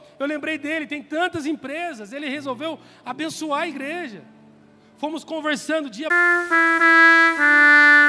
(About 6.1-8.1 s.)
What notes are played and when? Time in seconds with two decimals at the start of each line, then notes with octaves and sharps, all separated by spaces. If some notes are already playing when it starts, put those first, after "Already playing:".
Already playing: F4
6.51 E4
6.80 E4
7.40 D4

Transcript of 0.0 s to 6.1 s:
Eu lembrei dele, tem tantas empresas, ele resolveu abençoar a igreja. Fomos conversando dia